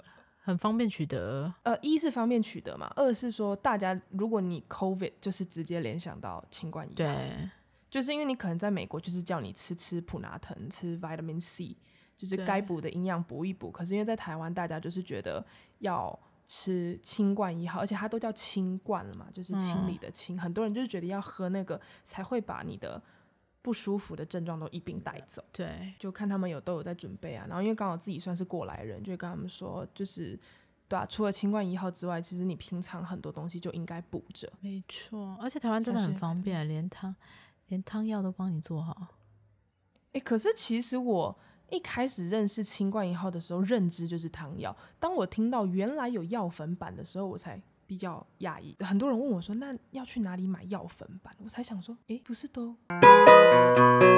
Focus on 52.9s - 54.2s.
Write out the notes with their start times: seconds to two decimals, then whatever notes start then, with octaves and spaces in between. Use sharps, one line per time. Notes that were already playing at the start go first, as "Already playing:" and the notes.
Already playing: F3
53.02 G#3 G#4 B4
53.26 F3 B4 D#5
53.51 B2
53.76 B2
54.01 F#3